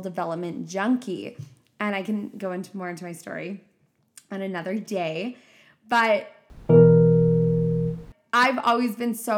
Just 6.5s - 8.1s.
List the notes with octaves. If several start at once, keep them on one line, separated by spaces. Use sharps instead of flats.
B2 E3 A#4